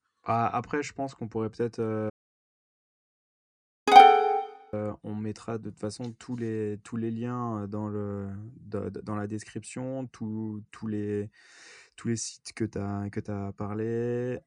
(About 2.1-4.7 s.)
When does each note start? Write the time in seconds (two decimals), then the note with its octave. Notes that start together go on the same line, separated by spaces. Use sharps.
3.87 G#4
3.92 F#5
3.96 G5
4.00 A4